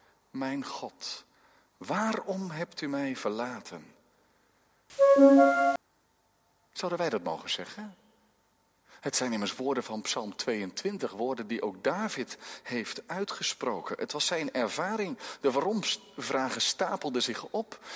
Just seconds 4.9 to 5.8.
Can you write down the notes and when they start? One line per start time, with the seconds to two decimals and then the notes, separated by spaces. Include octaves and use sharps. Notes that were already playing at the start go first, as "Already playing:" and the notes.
4.99 C#5
5.17 C#4
5.37 F5